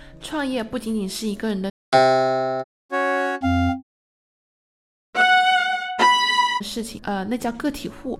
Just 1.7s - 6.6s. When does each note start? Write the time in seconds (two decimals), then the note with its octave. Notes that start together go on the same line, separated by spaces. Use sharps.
1.93 C3
2.92 C#4 F#4 C#5
3.43 F2 C4 F5
5.15 F#5
5.99 B5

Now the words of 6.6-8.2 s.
事情，呃，那叫个体户。